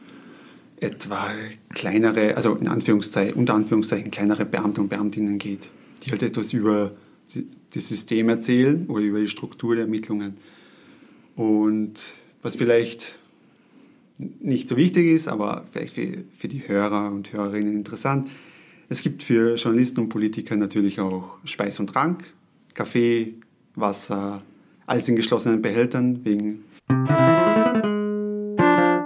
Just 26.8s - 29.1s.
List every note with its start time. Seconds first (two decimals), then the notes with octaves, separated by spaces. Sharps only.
26.90 C3
27.09 D3 E4
27.18 C3
27.27 E3
27.37 F3
27.46 G#3
27.56 A3
27.66 B3
27.75 A3
27.84 G#3
28.59 F3 D4
28.78 F3